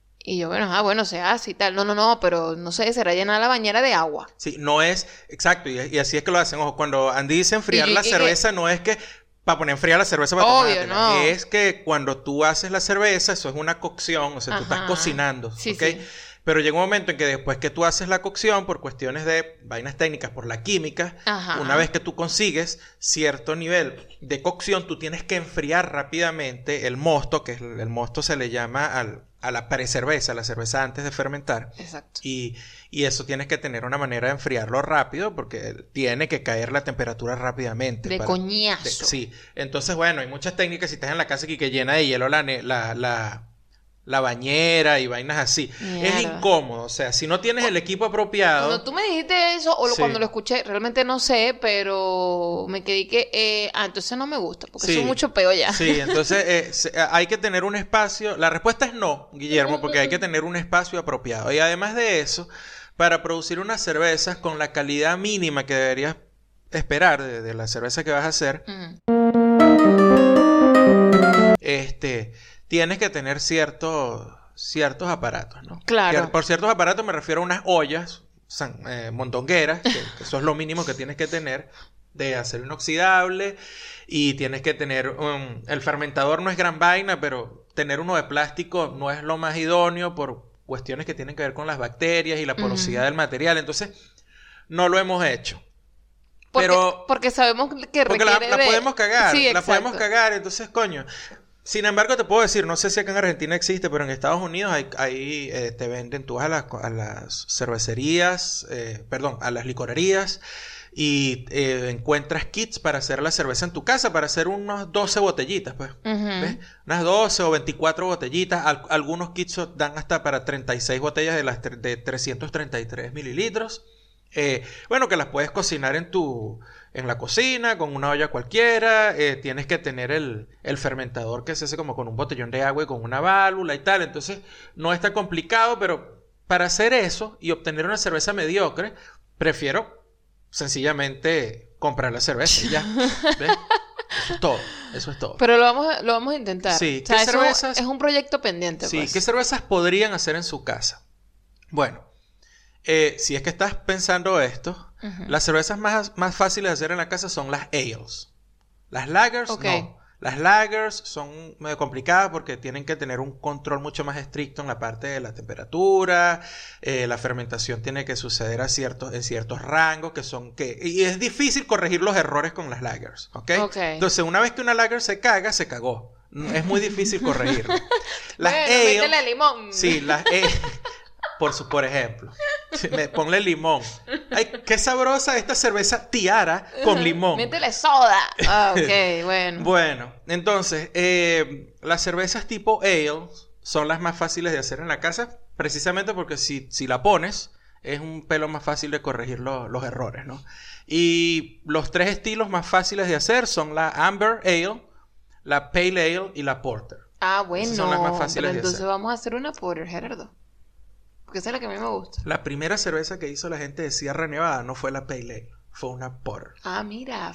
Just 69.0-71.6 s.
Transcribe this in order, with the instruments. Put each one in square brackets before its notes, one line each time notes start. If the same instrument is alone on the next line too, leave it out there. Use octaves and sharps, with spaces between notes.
[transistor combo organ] A#3
A#3
[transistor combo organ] D#4 [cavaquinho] E5
[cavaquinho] D#5
[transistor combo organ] G3
[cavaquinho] D5
[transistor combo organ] C4
[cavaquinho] C#5
[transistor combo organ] D#4 [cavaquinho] D5
[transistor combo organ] C4
[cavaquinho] D#5
[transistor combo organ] G3
[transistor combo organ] F#3 [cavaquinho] E5
[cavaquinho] F5
[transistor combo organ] A3 [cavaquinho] E5